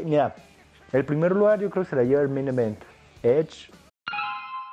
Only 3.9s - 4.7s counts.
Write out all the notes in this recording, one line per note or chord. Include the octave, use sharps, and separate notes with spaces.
F6
G#5
E6
C6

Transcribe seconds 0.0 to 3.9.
Mira, el primer lugar yo creo que se la lleva el main event. Edge,